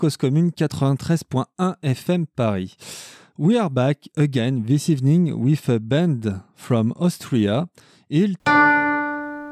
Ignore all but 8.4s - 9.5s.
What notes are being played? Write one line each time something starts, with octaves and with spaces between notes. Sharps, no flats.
D4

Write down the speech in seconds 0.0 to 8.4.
Cause Commune 93.1 FM Paris. We are back again this evening with a band from Austria, Ill